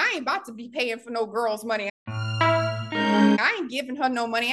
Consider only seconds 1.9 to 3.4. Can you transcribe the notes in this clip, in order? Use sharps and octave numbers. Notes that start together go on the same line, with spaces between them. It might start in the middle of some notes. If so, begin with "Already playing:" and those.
A2 F6
E4
G#3 C#4 D#4 A#4 G6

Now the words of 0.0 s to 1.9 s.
I ain't about to be paying for no girl's money.